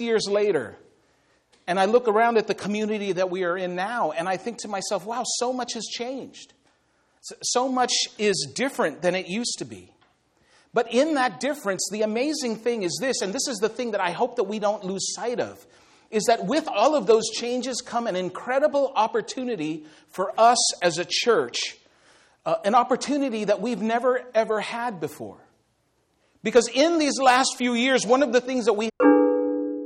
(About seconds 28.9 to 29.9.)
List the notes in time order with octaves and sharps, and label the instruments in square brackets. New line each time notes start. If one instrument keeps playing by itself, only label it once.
[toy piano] D4 E4 G#4 A4 B4